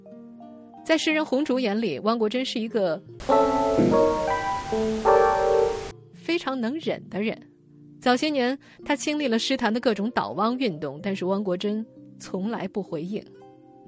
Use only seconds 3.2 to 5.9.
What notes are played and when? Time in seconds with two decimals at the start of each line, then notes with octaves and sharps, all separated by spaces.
3.29 C4 C#4 A4 E5
3.78 G#2 B2 D#3 F3
3.91 D#4 A#4 C#5
4.27 G5 B5
4.72 A3
5.05 G4 A4 A#4 C#5 D5 G5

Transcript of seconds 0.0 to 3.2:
在诗人红烛眼里，汪国真是一个